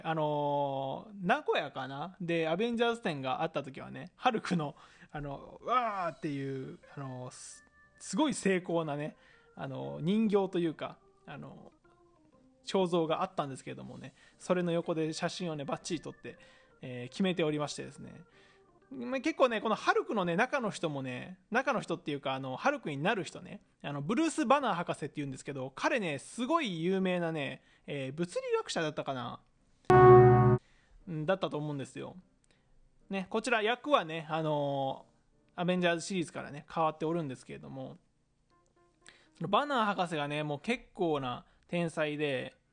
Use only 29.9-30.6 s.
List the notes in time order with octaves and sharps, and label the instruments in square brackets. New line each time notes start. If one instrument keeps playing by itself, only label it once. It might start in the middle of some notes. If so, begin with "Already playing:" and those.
Already playing: [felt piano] C#2 B2 G#3 [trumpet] F#4